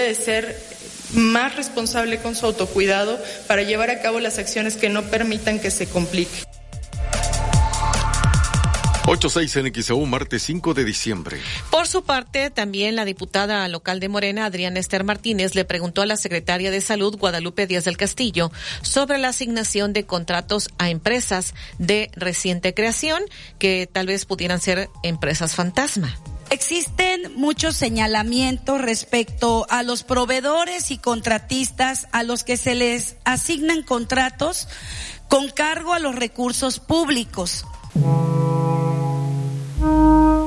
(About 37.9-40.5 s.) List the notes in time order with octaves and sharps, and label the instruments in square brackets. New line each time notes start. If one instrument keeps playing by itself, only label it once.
[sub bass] C#3 [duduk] E3
[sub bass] G#1 [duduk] D#4